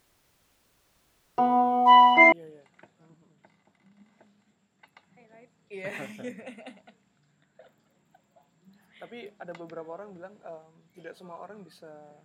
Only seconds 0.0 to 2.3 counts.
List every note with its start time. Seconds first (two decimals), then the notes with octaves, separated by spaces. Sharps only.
1.38 B3
1.86 B5
2.17 E4 C7